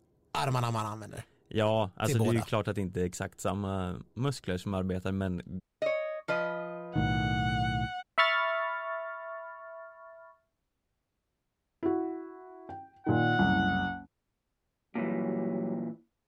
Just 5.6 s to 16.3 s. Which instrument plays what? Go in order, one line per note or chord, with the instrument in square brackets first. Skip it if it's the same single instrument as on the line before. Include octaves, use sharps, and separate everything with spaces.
[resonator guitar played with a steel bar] C#5 D#5
F3 B4 D#5
[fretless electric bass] B1 A2 D#3 [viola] F#5
[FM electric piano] E5 B5 C#6 F6 A6
[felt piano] E4 F#4
G5
[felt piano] A#2 D#3 [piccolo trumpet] F#5
[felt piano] F#1 C2
[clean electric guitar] A#2 E3 [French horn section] F#3 G3